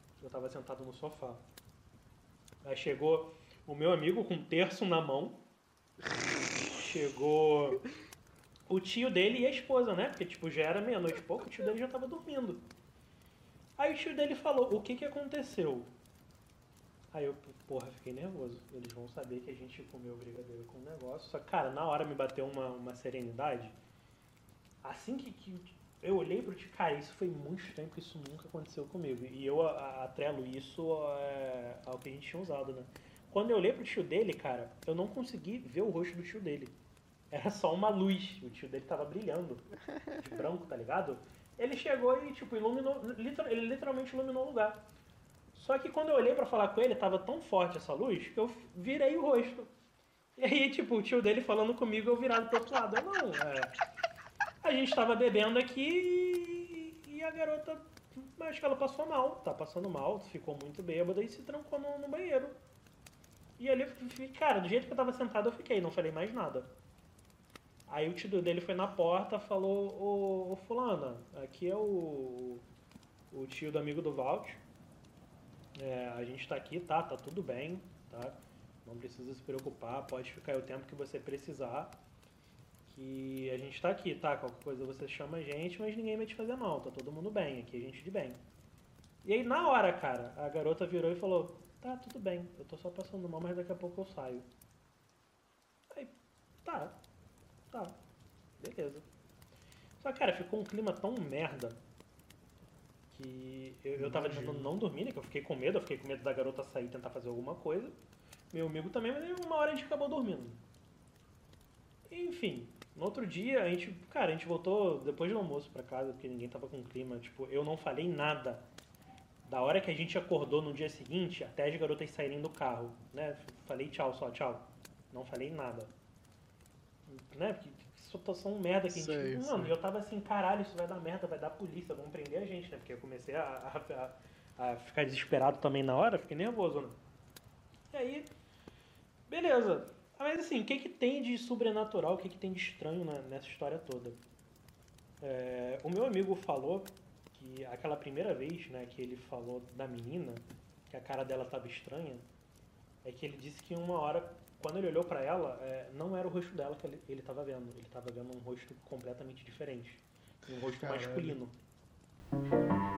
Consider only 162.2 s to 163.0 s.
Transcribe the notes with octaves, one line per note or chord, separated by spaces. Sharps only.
C#3
F3 A#3 D4
G2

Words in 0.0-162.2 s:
Eu tava sentado no sofá. Aí chegou o meu amigo com um terço na mão. Chegou o tio dele e a esposa, né? Porque, tipo, já era meia-noite e pouco, o tio dele já tava dormindo. Aí o tio dele falou, o que que aconteceu? Aí eu, porra, fiquei nervoso. Eles vão saber que a gente comeu brigadeiro com o negócio. Só que, cara, na hora me bateu uma, uma serenidade. Assim que, que eu olhei pro tio, cara, isso foi muito estranho, porque isso nunca aconteceu comigo. E eu atrelo isso é, ao que a gente tinha usado, né? Quando eu olhei pro tio dele, cara, eu não consegui ver o rosto do tio dele. Era só uma luz. O tio dele tava brilhando. De branco, tá ligado? Ele chegou e, tipo, iluminou. Ele literalmente iluminou o lugar. Só que quando eu olhei pra falar com ele, tava tão forte essa luz que eu virei o rosto. E aí, tipo, o tio dele falando comigo, eu virado pro outro lado. Eu não, é. A gente tava bebendo aqui e, e a garota, acho que ela passou mal, tá passando mal, ficou muito bêbada e se trancou no, no banheiro. E ali, cara, do jeito que eu tava sentado, eu fiquei, não falei mais nada. Aí o tio dele foi na porta, falou, ô, ô fulana, aqui é o, o tio do amigo do Valt. É, a gente tá aqui, tá? Tá tudo bem, tá? Não precisa se preocupar, pode ficar aí o tempo que você precisar. Que a gente tá aqui, tá? Qualquer coisa você chama a gente, mas ninguém vai te fazer mal, tá todo mundo bem, aqui a gente de bem. E aí na hora, cara, a garota virou e falou, tá, tudo bem, eu tô só passando mal, mas daqui a pouco eu saio. Aí, tá, tá, beleza. Só cara, ficou um clima tão merda que eu, eu tava tentando não dormir, né? Que eu fiquei com medo, eu fiquei com medo da garota sair e tentar fazer alguma coisa. Meu amigo também, mas uma hora a gente acabou dormindo. Enfim, no outro dia a gente, cara, a gente voltou depois do almoço pra casa, porque ninguém tava com clima. Tipo, eu não falei nada. Da hora que a gente acordou no dia seguinte, até as garotas saírem do carro, né? Falei tchau só, tchau. Não falei nada. Né? Porque que situação merda que a gente. Sei, Mano, sei. eu tava assim, caralho, isso vai dar merda, vai dar polícia, vão prender a gente, né? Porque eu comecei a, a- a- ficar desesperado também na hora, fiquei nervoso, né? E aí, beleza. Mas assim, o que, que tem de sobrenatural, o que, que tem de estranho na- nessa história toda? É, o meu amigo falou que aquela primeira vez né, que ele falou da menina, que a cara dela estava estranha, é que ele disse que uma hora, quando ele olhou pra ela, é, não era o rosto dela que ele, ele tava vendo. Ele tava vendo um rosto completamente diferente. Um rosto Caralho. masculino.